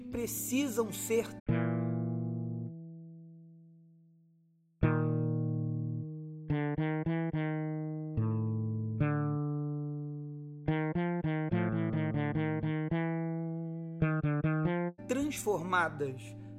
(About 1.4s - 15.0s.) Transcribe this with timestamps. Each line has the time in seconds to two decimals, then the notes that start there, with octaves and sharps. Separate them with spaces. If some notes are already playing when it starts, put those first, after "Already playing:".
1.49 A#2 E3
4.83 A#2 D#3
6.50 D3
6.78 D#3
7.06 E3
7.33 D#3
8.17 A2
9.00 D3
10.68 D#3
10.95 F3
11.24 D#3
11.51 A2 F3
11.72 E3
11.93 D#3
12.14 D3
12.35 D#3
12.63 D#3
12.91 E3
14.02 D#3
14.23 D3
14.44 D#3
14.65 F3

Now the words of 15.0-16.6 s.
transformadas.